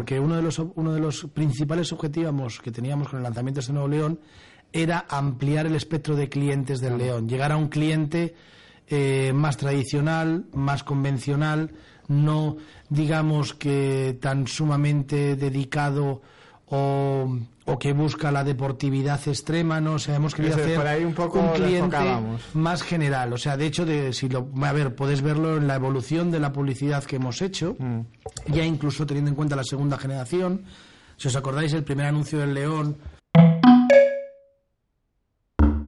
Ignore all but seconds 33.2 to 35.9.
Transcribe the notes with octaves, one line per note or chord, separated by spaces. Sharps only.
E3
B3
C#5
D2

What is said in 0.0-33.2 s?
Porque uno de los uno de los principales objetivos que teníamos con el lanzamiento de este nuevo León era ampliar el espectro de clientes del León, llegar a un cliente eh, más tradicional, más convencional, no digamos que tan sumamente dedicado o, o que busca la deportividad extrema, no, o sea, hemos querido Eso hacer por ahí un poco un lo cliente más general, o sea, de hecho, de, si lo, a ver, puedes verlo en la evolución de la publicidad que hemos hecho, Mm. ya incluso teniendo en cuenta la segunda generación. Si os acordáis, el primer anuncio del León